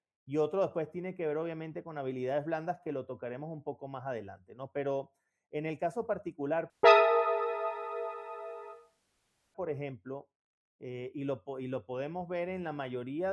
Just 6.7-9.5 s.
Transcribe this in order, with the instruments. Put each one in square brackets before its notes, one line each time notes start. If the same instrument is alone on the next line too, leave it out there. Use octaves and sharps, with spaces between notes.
[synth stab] G#4 A#4 E5 A5 D#6